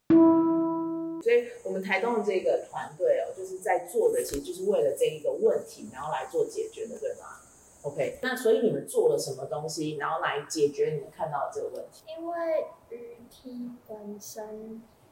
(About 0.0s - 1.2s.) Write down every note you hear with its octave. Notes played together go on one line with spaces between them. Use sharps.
E4